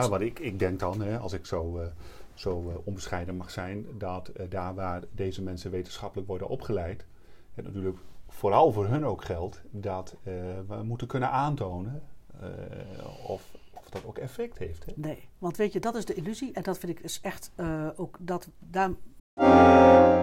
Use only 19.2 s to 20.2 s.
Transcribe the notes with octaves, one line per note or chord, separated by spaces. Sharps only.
F2 C4 C#4 D#4 G4 F5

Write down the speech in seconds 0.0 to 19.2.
Ja, wat ik, ik denk dan, hè, als ik zo, uh, zo onbescheiden mag zijn, dat daar waar deze mensen wetenschappelijk worden opgeleid, het natuurlijk vooral voor hun ook geldt dat we moeten kunnen aantonen of of dat ook effect heeft. Hè? Nee, want weet je, dat is de illusie. En dat vind ik is echt uh, ook, dat, daar